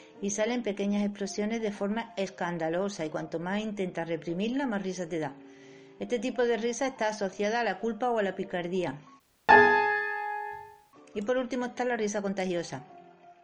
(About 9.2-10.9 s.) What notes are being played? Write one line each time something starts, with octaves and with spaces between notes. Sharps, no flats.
G#4 G#5 A5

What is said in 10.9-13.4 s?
Y por último está la risa contagiosa.